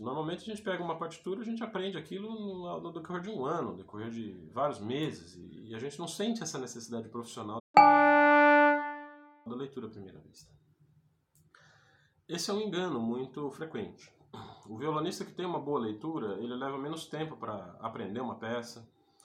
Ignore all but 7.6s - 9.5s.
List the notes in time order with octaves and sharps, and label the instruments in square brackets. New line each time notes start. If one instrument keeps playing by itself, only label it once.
[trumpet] D4 [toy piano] G#5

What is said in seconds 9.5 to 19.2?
da leitura à primeira vista. Esse é um engano muito frequente. O violonista que tem uma boa leitura, ele leva menos tempo para aprender uma peça.